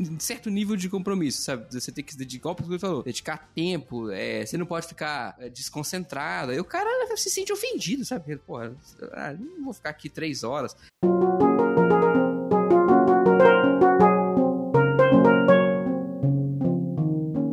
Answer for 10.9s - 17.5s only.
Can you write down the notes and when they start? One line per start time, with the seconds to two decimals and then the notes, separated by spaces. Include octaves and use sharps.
11.03 F#3 F4
11.21 F#4
11.40 A#3 C#4 G#4
11.59 A#4
11.77 F3 A#4
11.90 G#4
12.02 A#4
12.15 C4
12.51 F#3 G#4
12.70 F4
12.88 A#3 C#4 F#4
13.08 F#4
13.26 F#3 A#4
13.40 C5
13.45 A#4
13.64 C#4
13.81 F#4
14.00 F#3 G#4
14.37 C4
14.74 C#3 A#4
14.99 C5
15.12 F#3 A#3 C#4
15.25 A#4
15.48 F#3 C#5
15.86 C4
16.23 C#3
16.61 F3 C4
16.98 D#3
17.35 A#3 C#4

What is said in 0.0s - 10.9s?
certo nível de compromisso, sabe? Você tem que se dedicar, como você falou, dedicar tempo, é, você não pode ficar é, desconcentrado. Aí o cara se sente ofendido, sabe? Porra, ah, não vou ficar aqui três horas.